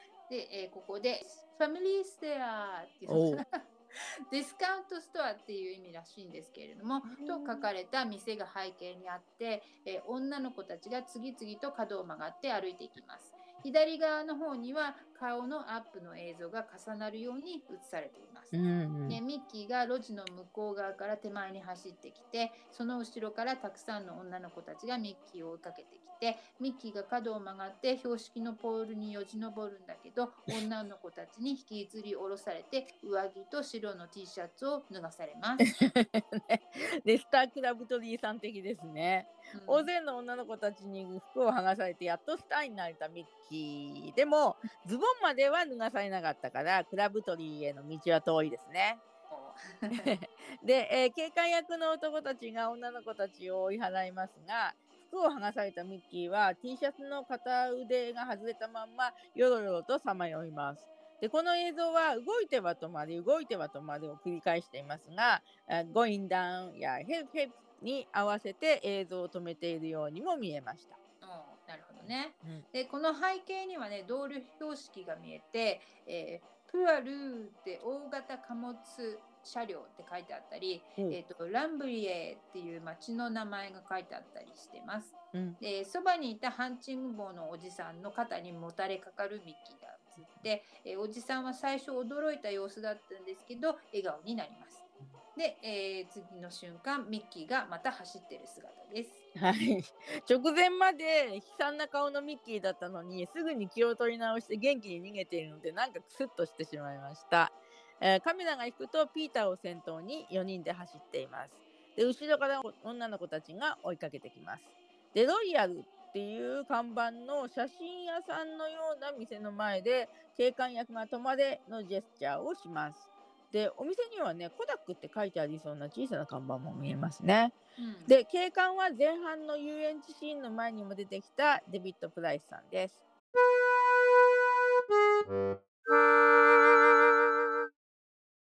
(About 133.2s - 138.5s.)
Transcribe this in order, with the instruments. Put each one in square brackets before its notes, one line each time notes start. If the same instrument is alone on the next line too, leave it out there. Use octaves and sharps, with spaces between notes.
[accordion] B4
G#4
G2
[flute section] D4 A#4 E6 G6